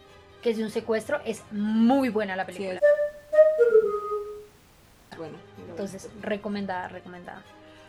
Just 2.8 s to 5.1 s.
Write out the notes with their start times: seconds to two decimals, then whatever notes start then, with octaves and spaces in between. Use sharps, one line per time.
2.82 D5
3.33 D#5
3.58 A#4
3.71 A4
3.83 G#4